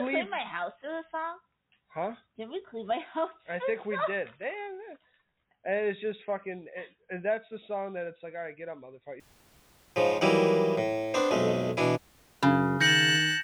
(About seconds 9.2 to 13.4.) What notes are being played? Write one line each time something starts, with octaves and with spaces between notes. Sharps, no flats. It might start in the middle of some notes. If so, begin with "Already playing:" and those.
G#2 C#3 F3
D#3 E3 F#3 G3 A#3 E4
A2
B3 C4 D4 C5
B1 F2 G#3 A3
B2 E3 D4 E4
F#2 C#3
D#3 A5 F#6 G6 A#6 C#7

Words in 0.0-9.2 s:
leave, clean my house to the song? huh? Did we clean my house? I think we song? did. Damn. And it's just fucking. It, and that's the song that it's like, all right, get up, motherfucker.